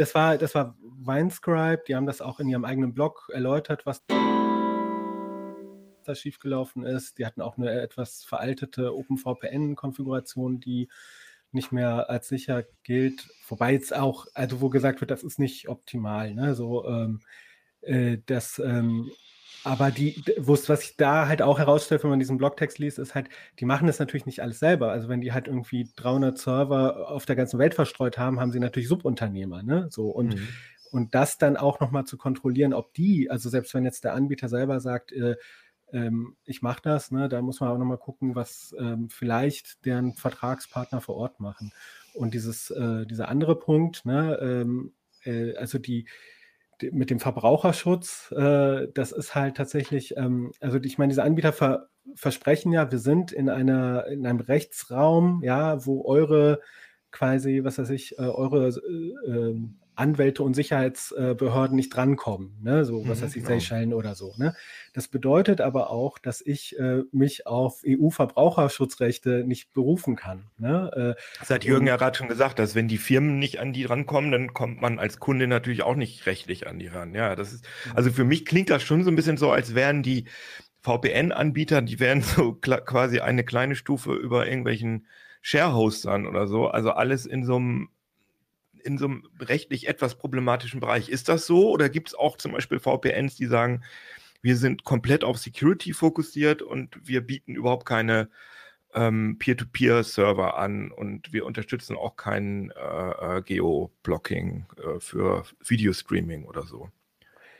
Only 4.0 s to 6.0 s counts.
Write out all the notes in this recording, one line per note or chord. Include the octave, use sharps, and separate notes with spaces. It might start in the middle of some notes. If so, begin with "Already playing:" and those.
G3 A3 C4 D4 E4 F#4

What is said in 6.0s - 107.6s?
da schiefgelaufen ist. Die hatten auch eine etwas veraltete OpenVPN-Konfiguration, die nicht mehr als sicher gilt. Wobei jetzt auch, also wo gesagt wird, das ist nicht optimal. Ne? So, ähm, äh, das ähm, aber die, was ich da halt auch herausstelle, wenn man diesen Blogtext liest, ist halt, die machen das natürlich nicht alles selber. Also wenn die halt irgendwie 300 Server auf der ganzen Welt verstreut haben, haben sie natürlich Subunternehmer, ne? So und mhm. und das dann auch noch mal zu kontrollieren, ob die, also selbst wenn jetzt der Anbieter selber sagt, äh, ähm, ich mache das, ne, da muss man auch noch mal gucken, was ähm, vielleicht deren Vertragspartner vor Ort machen. Und dieses, äh, dieser andere Punkt, ne, ähm, äh, also die mit dem Verbraucherschutz, äh, das ist halt tatsächlich, ähm, also ich meine, diese Anbieter ver versprechen ja, wir sind in einer in einem Rechtsraum, ja, wo eure quasi, was weiß ich, äh, eure äh, ähm, Anwälte und Sicherheitsbehörden nicht drankommen, ne? so was mhm, heißt ich, genau. Seychellen oder so. Ne? Das bedeutet aber auch, dass ich äh, mich auf EU-Verbraucherschutzrechte nicht berufen kann. Ne? Äh, das hat Jürgen ja gerade schon gesagt, dass wenn die Firmen nicht an die rankommen, dann kommt man als Kunde natürlich auch nicht rechtlich an die ran. Ja, das ist, also für mich klingt das schon so ein bisschen so, als wären die VPN-Anbieter, die wären so quasi eine kleine Stufe über irgendwelchen Sharehostern oder so. Also alles in so einem in so einem rechtlich etwas problematischen Bereich. Ist das so oder gibt es auch zum Beispiel VPNs, die sagen, wir sind komplett auf Security fokussiert und wir bieten überhaupt keine ähm, Peer-to-Peer-Server an und wir unterstützen auch kein äh, äh, Geo-Blocking äh, für Videostreaming oder so.